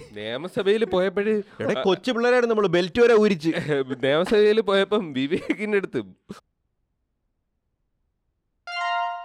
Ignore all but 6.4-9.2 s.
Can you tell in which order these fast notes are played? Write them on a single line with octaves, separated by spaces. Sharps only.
F5 F6 C6 A#5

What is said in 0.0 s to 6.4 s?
നിയമസഭയിൽ പോയപ്പോഴ് എടാ കൊച്ചു പിള്ളേരായിരുന്നു നമ്മൾ ബെൽറ്റ് വരെ ഊരിച്ച്. നിയമസഭയിൽ പോയപ്പം വിവേകിന്റെ അടുത്ത്